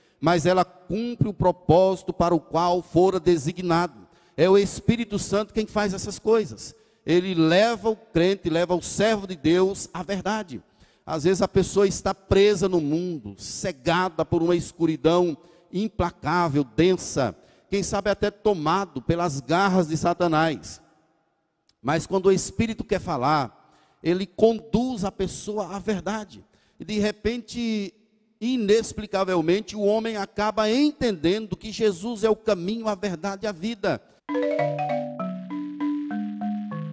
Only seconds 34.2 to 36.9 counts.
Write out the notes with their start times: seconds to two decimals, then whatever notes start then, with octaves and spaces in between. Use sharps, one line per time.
34.29 D4
34.35 B4
34.43 D5
34.51 D#5
34.59 D3 D5 F5
34.79 F#5
34.89 B3 D5 F5
35.20 F#3
35.50 D4
35.80 D4
36.11 G#3
36.41 G#3
36.71 D#3